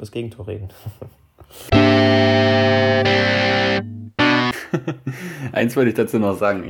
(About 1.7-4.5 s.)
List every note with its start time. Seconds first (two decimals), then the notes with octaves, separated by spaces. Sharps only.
1.73 G#2 A#3 D4 G4 C5 E5
3.05 G3 C4
4.19 B2 D4